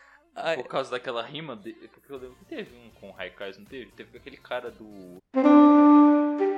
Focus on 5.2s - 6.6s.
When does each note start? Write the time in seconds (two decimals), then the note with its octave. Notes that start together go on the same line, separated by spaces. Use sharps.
5.35 C4
5.44 D4
6.40 G4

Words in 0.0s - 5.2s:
Aí- Por causa daquela rima, de... porque eu lembro que teve um com Raikais, não teve? Teve aquele cara do...